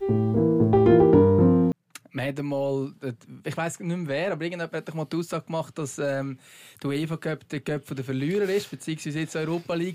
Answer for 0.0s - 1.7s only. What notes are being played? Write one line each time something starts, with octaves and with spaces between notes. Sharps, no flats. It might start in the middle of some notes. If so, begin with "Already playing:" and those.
Already playing: G4
A2
E3 A#3
A2
G4
E3 A#3 F4
G4
G2 A#4
F3 C4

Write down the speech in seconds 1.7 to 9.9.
man hat einmal, ich weiß nicht mehr wer, aber irgendjemand hat mal die Aussage gemacht, dass ähm, der UEFA Cup der Cup der Verlierer ist, beziehungsweise jetzt Europa League.